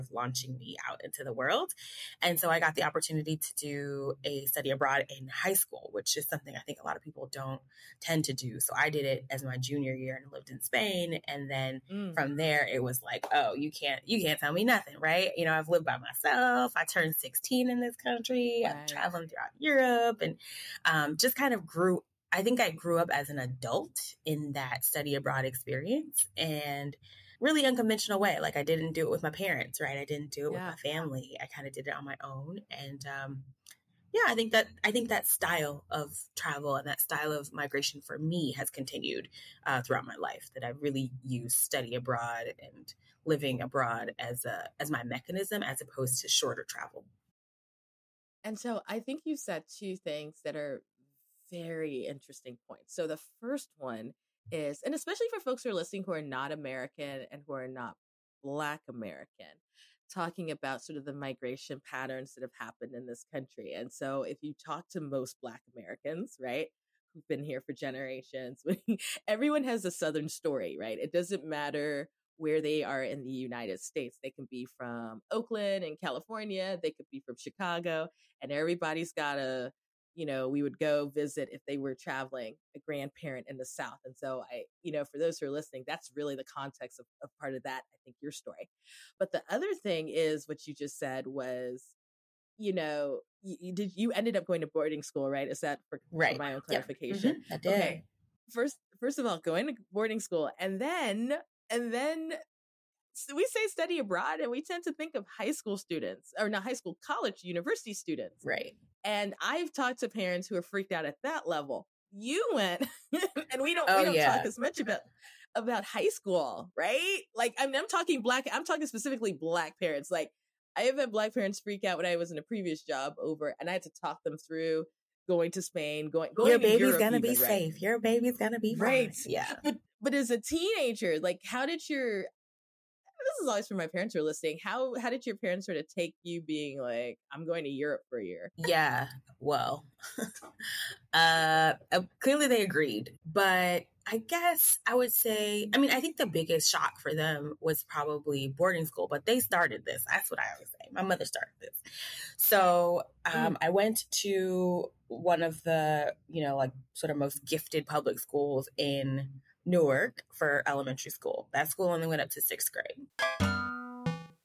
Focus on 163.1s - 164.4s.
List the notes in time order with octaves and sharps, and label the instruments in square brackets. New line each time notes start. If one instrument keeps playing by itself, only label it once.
[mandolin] C5 G#5 D6 [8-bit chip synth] E5 G#6
[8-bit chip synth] F#2 G3 [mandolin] B3 F6
[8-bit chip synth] E3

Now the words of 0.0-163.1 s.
of launching me out into the world. And so I got the opportunity to do a study abroad in high school, which is something I think a lot of people don't tend to do. So I did it as my junior year and lived in Spain. And then mm. from there, it was like, oh, you can't, you can't tell me nothing, right? You know, I've lived by myself. I turned 16 in this country. Right. I'm traveling throughout Europe and um, just kind of grew I think I grew up as an adult in that study abroad experience and really unconventional way. Like I didn't do it with my parents, right? I didn't do it yeah. with my family. I kind of did it on my own. And um, yeah, I think that I think that style of travel and that style of migration for me has continued uh, throughout my life. That I really use study abroad and living abroad as a as my mechanism as opposed to shorter travel. And so I think you said two things that are very interesting points. So the first one is, and especially for folks who are listening who are not American and who are not Black American, talking about sort of the migration patterns that have happened in this country. And so if you talk to most Black Americans, right, who've been here for generations, everyone has a Southern story, right? It doesn't matter where they are in the United States. They can be from Oakland in California, they could be from Chicago, and everybody's got a you know, we would go visit if they were traveling a grandparent in the South. And so I, you know, for those who are listening, that's really the context of, of part of that, I think, your story. But the other thing is what you just said was, you know, you, you did you ended up going to boarding school, right? Is that for, right. for my own clarification? Yeah. Mm-hmm. I did. Okay. First, first of all, going to boarding school, and then, and then we say study abroad and we tend to think of high school students or not high school, college, university students. Right. And I've talked to parents who are freaked out at that level. You went and we don't, Oh, we don't yeah. talk as much about about high school, right? Like I'm, I'm talking black, I'm talking specifically black parents. Like I have had black parents freak out when I was in a previous job over, and I had to talk them through going to Spain, going, going Your baby's Europe gonna be right? safe. Your baby's gonna be fine. Right. Yeah. But but as a teenager, like how did your this is always for my parents who are listening. How how did your parents sort of take you being like, I'm going to Europe for a year? Yeah. Well, uh, uh, clearly they agreed, but I guess I would say, I mean, I think the biggest shock for them was probably boarding school, but they started this. That's what I always say. My mother started this. So um, I went to one of the, you know, like sort of most gifted public schools in Newark for elementary school. That school only went up to sixth grade.